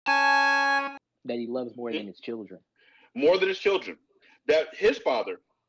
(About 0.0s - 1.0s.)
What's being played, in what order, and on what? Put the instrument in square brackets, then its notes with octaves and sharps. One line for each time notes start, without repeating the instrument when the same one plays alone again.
[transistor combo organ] C#4 [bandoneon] G#5 [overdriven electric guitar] A5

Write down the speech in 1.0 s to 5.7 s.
That he loves more than his children. more than his children. That his father